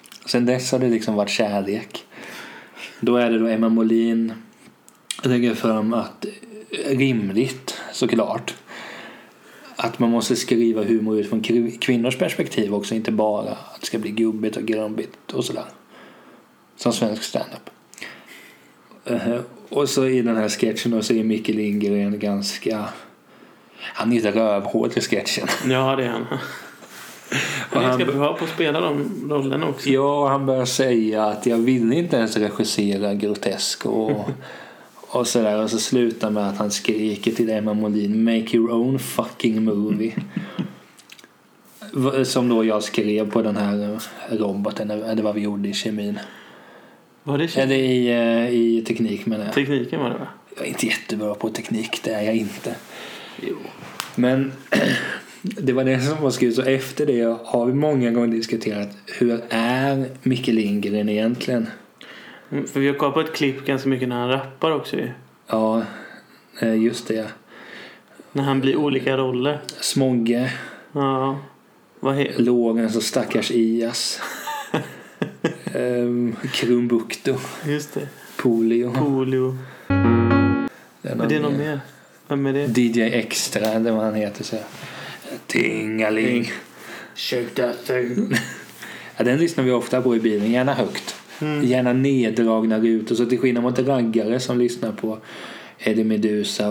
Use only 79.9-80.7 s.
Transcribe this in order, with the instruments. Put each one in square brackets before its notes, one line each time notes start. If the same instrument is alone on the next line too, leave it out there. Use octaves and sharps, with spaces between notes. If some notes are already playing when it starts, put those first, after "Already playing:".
Already playing: [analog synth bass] G2 [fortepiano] C#4
[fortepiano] A#2
C#4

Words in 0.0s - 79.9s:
Sen dess har det liksom varit kärlek. Då är det då Emma Molin lägger fram att eh, rimligt såklart att man måste skriva humor utifrån kv- kvinnors perspektiv också. Inte bara att det ska bli gubbigt och grumbigt och sådär. Som svensk standup. Eh, och så i den här sketchen då så är Micke Lindgren ganska han är rövhål i sketchen. Ja, det är han. Han är ganska bra på att spela de rollerna också. Ja, han börjar säga att jag vill inte ens regissera grotesk och, och sådär. Och så slutar med att han skriker till Emma Molin Make your own fucking movie. Som då jag skrev på den här roboten, eller vad vi gjorde i kemin. Var det Eller i, eh, i teknik menar jag. Tekniken var det va? Jag är inte jättebra på teknik, det är jag inte. Jo. Men det var det som var skrivet. Så efter det har vi många gånger diskuterat hur är Micke Lindgren egentligen? Mm, För vi har kollat på ett klipp ganska mycket när han rappar också ju. Ja, eh, just det. När han blir olika roller. Smogge, Ja. Vad he- Lorentz och stackars Ias. Um, Krumbukto, Just det. Polio. Polio.